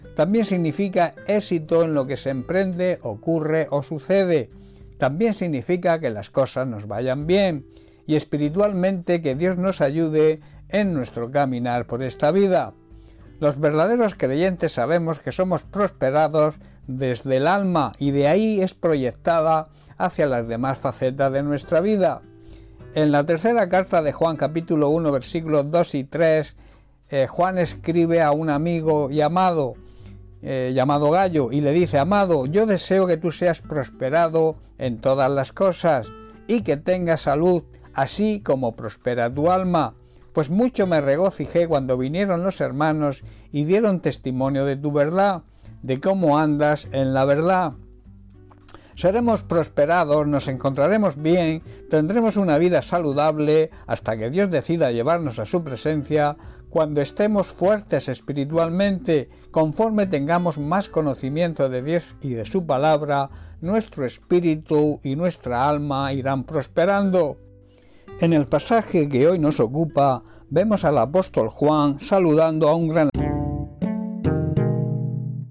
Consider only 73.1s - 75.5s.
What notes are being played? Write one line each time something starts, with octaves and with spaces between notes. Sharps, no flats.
C2 F#2 D3
F#3 G#3 A3
F2 C3 D#3
B2 D3 D#3 G#3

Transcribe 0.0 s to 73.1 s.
También significa éxito en lo que se emprende, ocurre o sucede. También significa que las cosas nos vayan bien y espiritualmente que Dios nos ayude en nuestro caminar por esta vida. Los verdaderos creyentes sabemos que somos prosperados desde el alma y de ahí es proyectada hacia las demás facetas de nuestra vida. En la tercera carta de Juan capítulo 1 versículos 2 y 3, eh, Juan escribe a un amigo llamado, eh, llamado Gallo y le dice, Amado, yo deseo que tú seas prosperado en todas las cosas y que tengas salud así como prospera tu alma. Pues mucho me regocijé cuando vinieron los hermanos y dieron testimonio de tu verdad, de cómo andas en la verdad. Seremos prosperados, nos encontraremos bien, tendremos una vida saludable hasta que Dios decida llevarnos a su presencia, cuando estemos fuertes espiritualmente, conforme tengamos más conocimiento de Dios y de su palabra, nuestro espíritu y nuestra alma irán prosperando. En el pasaje que hoy nos ocupa, vemos al apóstol Juan saludando a un gran